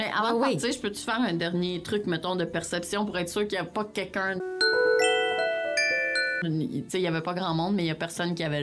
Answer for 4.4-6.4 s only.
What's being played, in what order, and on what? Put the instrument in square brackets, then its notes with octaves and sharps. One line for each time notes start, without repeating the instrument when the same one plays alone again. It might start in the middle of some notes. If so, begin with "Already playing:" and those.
Already playing: [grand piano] F#4
[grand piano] A4 [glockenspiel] F#6
[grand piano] B4
A4
[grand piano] F#5 [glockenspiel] B6 E7 G7
[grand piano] F#5
[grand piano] E5 [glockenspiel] F#6
[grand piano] D5
[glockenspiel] A6 D7
[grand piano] C5
[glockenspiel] F#6